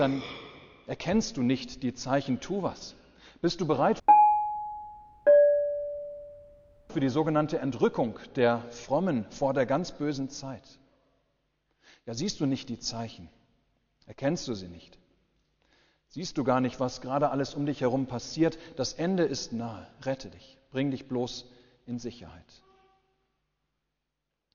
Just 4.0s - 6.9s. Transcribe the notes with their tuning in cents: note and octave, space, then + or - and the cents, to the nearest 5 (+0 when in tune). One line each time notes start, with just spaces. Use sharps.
G#5 +20
D5 -15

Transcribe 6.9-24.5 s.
für die sogenannte Entrückung der Frommen vor der ganz bösen Zeit? Ja, siehst du nicht die Zeichen? Erkennst du sie nicht? Siehst du gar nicht, was gerade alles um dich herum passiert? Das Ende ist nahe. Rette dich. Bring dich bloß in Sicherheit.